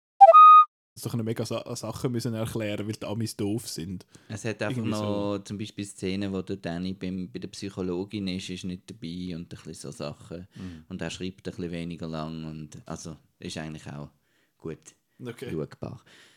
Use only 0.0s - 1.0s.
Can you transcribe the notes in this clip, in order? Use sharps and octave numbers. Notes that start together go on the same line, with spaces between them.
G5
E5
D#6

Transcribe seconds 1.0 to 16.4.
sie doch eine mega Sa Sachen müssen erklären, weil die Amis doof sind. es hat einfach irgendwie noch zum Beispiel Szenen, wo der Danny beim, bei der Psychologin ist, ist nicht dabei und ein bisschen so Sachen. Und er schreibt ein bisschen weniger lang. Und, also ist eigentlich auch gut. Okay. schaubar.